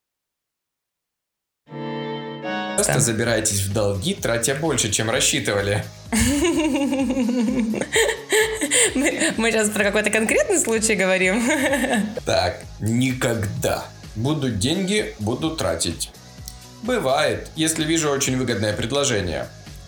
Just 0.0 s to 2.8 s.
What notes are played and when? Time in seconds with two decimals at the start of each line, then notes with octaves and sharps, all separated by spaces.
1.70 D3 A#3 E4 A4 C5
2.42 G#3 D#4 C#5 F#5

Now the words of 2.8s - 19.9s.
Вы часто забираетесь в долги, тратя больше, чем рассчитывали? Мы, мы сейчас про какой-то конкретный случай говорим. Так, никогда. Будут деньги, буду тратить. Бывает, если вижу очень выгодное предложение.